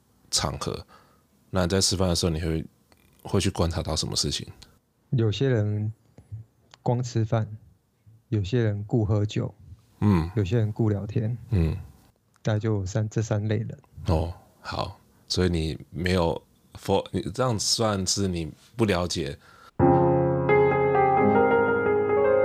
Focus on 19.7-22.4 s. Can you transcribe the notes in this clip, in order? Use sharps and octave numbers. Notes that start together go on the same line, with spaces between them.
F2 C#3 F3 C4
G#4
G#4
G4
G#2 G3 C4 G#4
A#4
A#4
A#4
G#4
G#4
C#5
C5